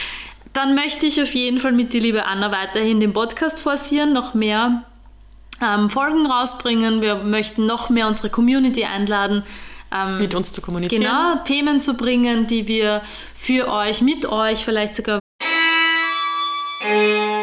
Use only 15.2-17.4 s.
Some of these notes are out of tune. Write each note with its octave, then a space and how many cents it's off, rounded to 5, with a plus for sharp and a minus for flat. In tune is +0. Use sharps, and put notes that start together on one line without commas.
E4 -10
D6 -30
G#3 +25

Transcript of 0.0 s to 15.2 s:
Dann möchte ich auf jeden Fall mit dir, liebe Anna, weiterhin den Podcast forcieren, noch mehr ähm, Folgen rausbringen. Wir möchten noch mehr unsere Community einladen. Ähm, Mit uns zu kommunizieren. Genau, Themen zu bringen, die wir für euch, mit euch, vielleicht sogar